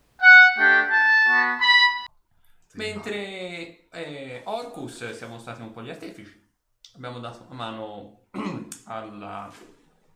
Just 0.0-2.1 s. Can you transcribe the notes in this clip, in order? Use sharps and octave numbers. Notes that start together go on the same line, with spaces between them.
F#5
A3 D4 G4 G5
A5
B3 F#4
B5